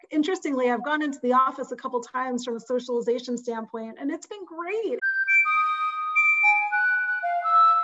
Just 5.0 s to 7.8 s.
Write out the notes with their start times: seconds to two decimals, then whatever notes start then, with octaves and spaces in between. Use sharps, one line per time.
5.02 G6
5.28 D7
5.45 D#6
6.16 D7
6.43 G#5
6.72 F#6
7.07 F#6
7.23 F5
7.44 E6